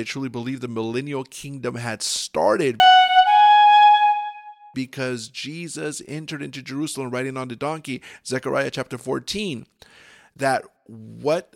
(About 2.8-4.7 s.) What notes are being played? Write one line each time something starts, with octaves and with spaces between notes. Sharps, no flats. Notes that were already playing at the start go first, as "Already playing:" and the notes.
Already playing: F#5
G#5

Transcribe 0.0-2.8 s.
truly believed the millennial kingdom had started